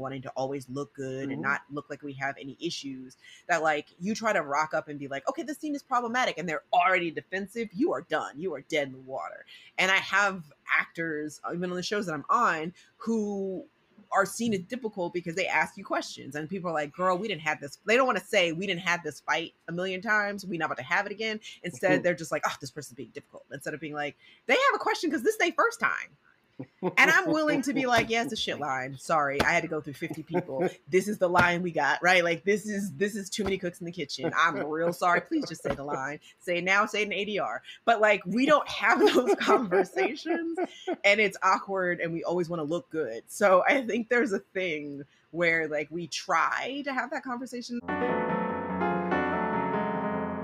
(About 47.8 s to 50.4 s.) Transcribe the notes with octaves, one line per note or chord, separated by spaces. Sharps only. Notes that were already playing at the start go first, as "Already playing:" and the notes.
Already playing: F2
F#2 D4 F#4
B3
F3 F#3 A3
F3 F#3 A3
F#2
F#2
F4 G#4
F3
F2 D4 F#4
F2 F#3 A3
C#3 F#3
F#3 G#3
F2
G#3
F2